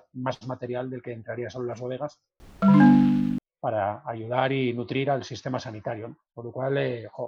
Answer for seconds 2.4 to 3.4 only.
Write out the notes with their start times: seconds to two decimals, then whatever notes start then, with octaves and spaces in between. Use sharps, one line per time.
2.62 G3
2.68 D3
2.74 D4
2.80 B3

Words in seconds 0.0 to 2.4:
más material del que entraría solo en las bodegas